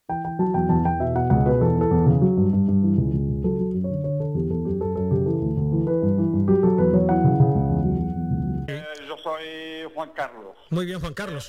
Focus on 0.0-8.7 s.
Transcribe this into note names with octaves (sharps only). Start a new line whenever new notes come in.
E3 G5
E3 G5
F#3 A5
E2 G5
E2 A5
E2 G5
B2 E5
B2 F#5
C#2 F#5
B2 B4
E2 A4
E3 A4
E2
C#3
F#3
G2
G2
G2
E3
C#2
C#2
C#3
F#3 A4
F#3
F#2
C#5
D3
D3 C#5
D3 A4
E2 G4
E2 A4
F#2 G4
F#2 A4
F#2 A4
C#3 G4
E3 A4
D2
D2
E3
E3 B4
G2
E3
G2
F#3 G4
F#3 A4
E2 B4
F#3 C#5
E3 F#5
C#3
C#3
C#2
E2
F#3
F#3
E2
C#2
F#3